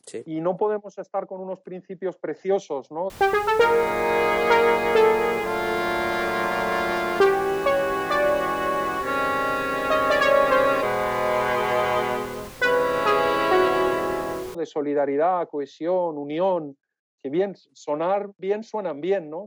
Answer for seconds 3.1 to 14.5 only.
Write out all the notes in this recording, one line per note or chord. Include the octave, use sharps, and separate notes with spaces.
G4
G#4
A4
A#2 F#3 A#3 D#4 G#4 A#4
A#4
A4
A#2 F#3 A3 D4 F4
E3 G#3 C#4 F#4 G4
C#5
D5
C3 D#3 G#3 C#4
D#5
D5
C#5
C5
B2 G#3 B3
C3 E3 G#3 C#4 E4 B4
G#4
F#4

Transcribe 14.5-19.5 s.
De solidaridad, cohesión, unión, que bien, sonar bien suenan bien, ¿no?